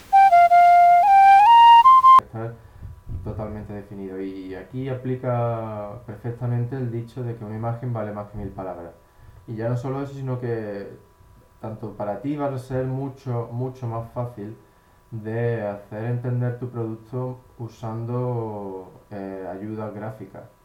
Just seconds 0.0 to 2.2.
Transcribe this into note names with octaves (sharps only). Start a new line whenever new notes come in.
G5
F5
F5
G#5
G5
G#5
A#5
C6
C6